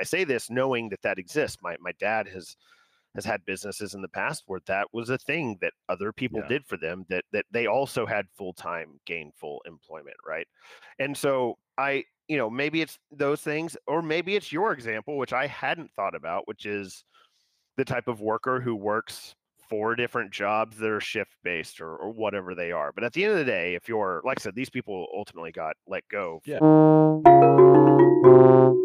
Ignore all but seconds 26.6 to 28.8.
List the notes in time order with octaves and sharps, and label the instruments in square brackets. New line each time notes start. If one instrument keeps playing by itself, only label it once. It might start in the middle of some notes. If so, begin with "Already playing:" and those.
Already playing: [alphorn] D#3 [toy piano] D#4
[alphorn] C#3 [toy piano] F4 F5
[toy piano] A#4
F#4
D#4
D#4
F4
[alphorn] C3 [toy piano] F#4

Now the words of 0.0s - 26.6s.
I say this knowing that that exists. My my dad has has had businesses in the past where that was a thing that other people Yeah. did for them that that they also had full-time gainful employment, right? And so I, you know, maybe it's those things or maybe it's your example which I hadn't thought about, which is the type of worker who works four different jobs that are shift based or, or whatever they are. But at the end of the day, if you're like I said, these people ultimately got let go Yeah.